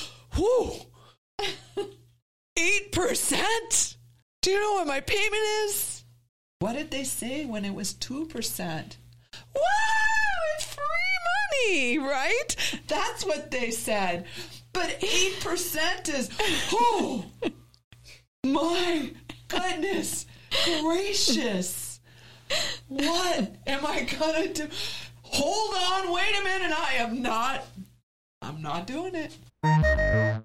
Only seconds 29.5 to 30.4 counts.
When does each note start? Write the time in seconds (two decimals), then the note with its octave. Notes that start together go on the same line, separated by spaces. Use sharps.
29.63 D#3 A#5
29.82 C#2 D#5
29.97 G1 D#5
30.13 A2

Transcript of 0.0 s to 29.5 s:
Whew! 8%? Do you know what my payment is? What did they say when it was 2%? Wow, it's free money, right? That's what they said. But 8% is, oh, my goodness gracious. What am I going to do? Hold on, wait a minute. I am not, I'm not doing it.